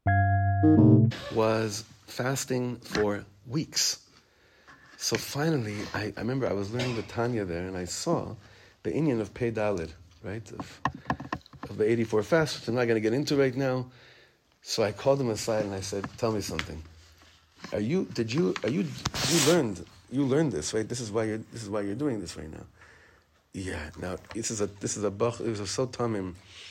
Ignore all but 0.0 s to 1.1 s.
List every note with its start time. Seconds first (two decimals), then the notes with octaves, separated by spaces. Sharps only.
0.06 G2 F5 G#6
0.63 D#3
0.77 D#2 A2 C3 A3